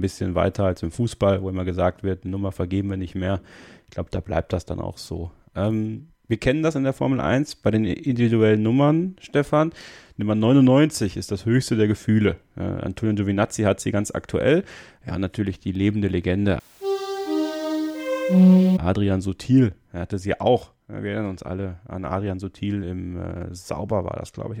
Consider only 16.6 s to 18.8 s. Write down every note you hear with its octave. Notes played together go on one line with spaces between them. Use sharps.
G4
D#4
C5
F#3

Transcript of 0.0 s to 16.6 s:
bisschen weiter als im Fußball, wo immer gesagt wird, Nummer vergeben wir nicht mehr. Ich glaube, da bleibt das dann auch so. Ähm, wir kennen das in der Formel 1 bei den individuellen Nummern, Stefan. Nummer 99 ist das höchste der Gefühle. Äh, Antonio Giovinazzi hat sie ganz aktuell. Ja, natürlich die lebende Legende